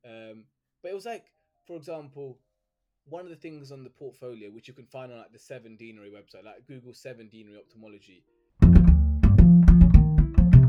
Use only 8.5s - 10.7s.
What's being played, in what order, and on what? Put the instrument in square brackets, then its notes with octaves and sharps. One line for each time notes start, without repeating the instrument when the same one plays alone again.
[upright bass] F2
F3
D2
G2
F3
F3
C#3
D#3
E4
F3
C3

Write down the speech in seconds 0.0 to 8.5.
Um, but it was like, for example, one of the things on the portfolio, which you can find on like the Severn Deanery website, like Google Severn Deanery Ophthalmology,